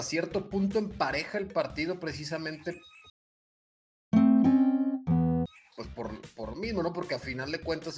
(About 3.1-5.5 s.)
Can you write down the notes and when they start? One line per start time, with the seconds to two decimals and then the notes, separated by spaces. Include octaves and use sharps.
4.13 A3 C4
4.44 C4 C#4 D5 D#5 G5
5.07 E2 B3